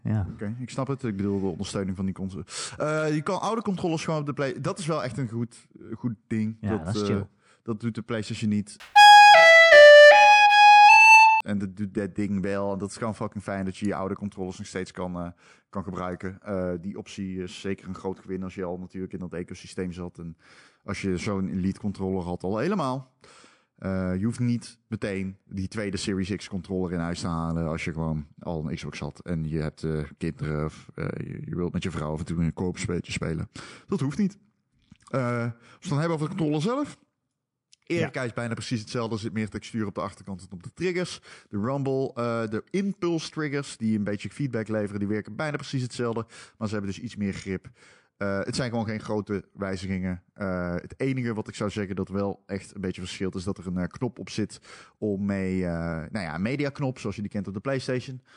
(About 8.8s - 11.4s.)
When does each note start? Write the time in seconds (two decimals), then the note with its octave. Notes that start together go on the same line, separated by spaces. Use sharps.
8.96 G#5
9.34 E5
9.72 D5
10.11 G#5
10.50 G#5
10.89 A5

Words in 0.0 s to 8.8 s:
Ja. Oké, ik snap het. Ik bedoel de ondersteuning van die console. Eh, je kan oude controllers gewoon op de play. Dat is wel echt een goed, eh, goed ding. Ja, dat is eh, chill. Dat doet de PlayStation niet.